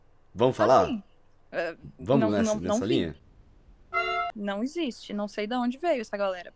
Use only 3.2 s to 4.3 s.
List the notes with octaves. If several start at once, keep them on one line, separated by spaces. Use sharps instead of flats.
A3 F#4 F5 E6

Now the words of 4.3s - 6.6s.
Não existe. Não sei de onde veio essa galera.